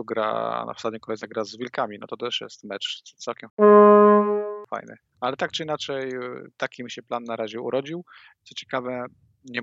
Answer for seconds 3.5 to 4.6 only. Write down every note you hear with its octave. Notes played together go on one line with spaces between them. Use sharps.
G#3